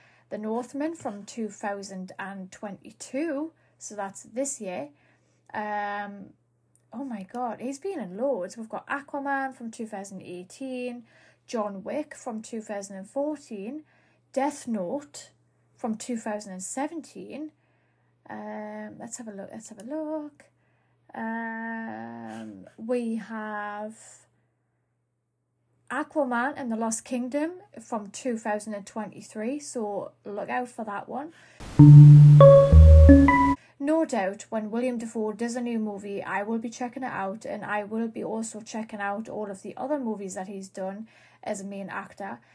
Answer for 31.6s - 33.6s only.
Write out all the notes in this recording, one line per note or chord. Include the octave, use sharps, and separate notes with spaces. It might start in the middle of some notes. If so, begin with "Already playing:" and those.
D3
C#5
D#2
C#4
B5